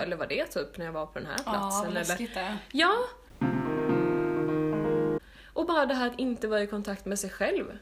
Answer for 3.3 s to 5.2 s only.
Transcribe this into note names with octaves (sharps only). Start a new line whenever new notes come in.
C3 F3
C3
D#3
D#3
C3 F3
D#3
D#3
D#3 G#3
F3 A#3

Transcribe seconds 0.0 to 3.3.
Eller var det typ när jag var på den här Mm. Ja, platsen? vad eller... det. Ja!